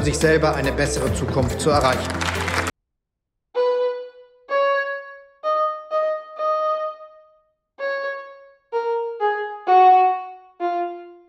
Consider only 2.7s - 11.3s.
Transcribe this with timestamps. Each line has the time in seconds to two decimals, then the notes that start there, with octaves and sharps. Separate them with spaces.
3.55 B4
4.49 C#5
5.44 D#5
5.91 D#5
6.37 D#5
7.79 C#5
8.73 A#4
9.21 G#4
9.67 F#4
10.61 F4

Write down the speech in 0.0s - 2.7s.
sich selber eine bessere Zukunft zu erreichen.